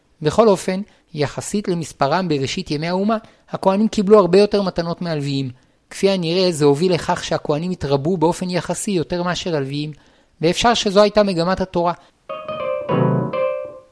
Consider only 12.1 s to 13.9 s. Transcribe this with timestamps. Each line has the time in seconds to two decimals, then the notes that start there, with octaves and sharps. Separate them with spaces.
12.29 C#5 D#5
12.48 D#5
12.60 C5 D5
12.89 C3 D#3 F#3 A3 B4 C#5
13.33 C5 D5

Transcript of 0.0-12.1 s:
בכל אופן, יחסית למספרם בראשית ימי האומה, הכהנים קיבלו הרבה יותר מתנות מהלוויים. כפי הנראה זה הוביל לכך שהכהנים התרבו באופן יחסי יותר מאשר הלוויים, ואפשר שזו הייתה מגמת התורה,